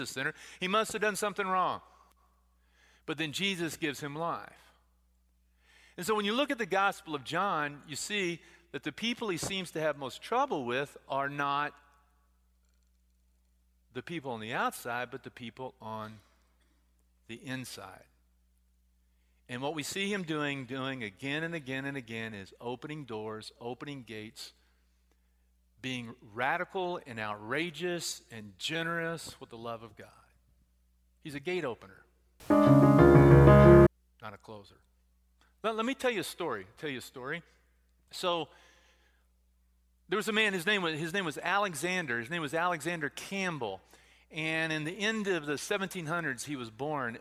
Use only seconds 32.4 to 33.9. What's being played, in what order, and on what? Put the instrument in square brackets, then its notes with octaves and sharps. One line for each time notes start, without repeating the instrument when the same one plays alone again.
[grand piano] G#3 D4
C#3
G#3
C#2 F4
C#2
C#2
G#3
F3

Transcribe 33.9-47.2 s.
not a closer. Let, me tell you a story. Tell you a story. So there was a man. His name was his name was Alexander. His name was Alexander Campbell. And in the end of the 1700s, he was born.